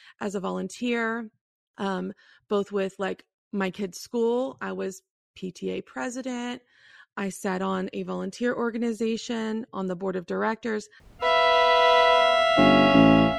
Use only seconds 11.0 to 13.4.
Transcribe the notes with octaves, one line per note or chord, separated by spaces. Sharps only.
B4 E5 F5
G1 C#4
A1